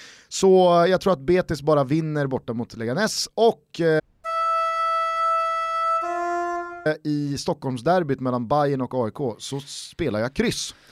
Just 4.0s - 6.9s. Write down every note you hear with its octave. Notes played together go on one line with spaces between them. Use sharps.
E5
F4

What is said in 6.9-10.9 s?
i Stockholmsderbyt mellan Bayern och AIK så spelar jag kryss.